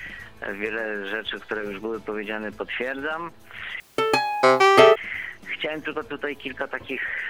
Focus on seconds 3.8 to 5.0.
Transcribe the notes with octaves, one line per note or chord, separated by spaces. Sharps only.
A4
G#5
C3
G4
G#4 A4 E5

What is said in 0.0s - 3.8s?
Wiele rzeczy, które już były powiedziane, potwierdzam.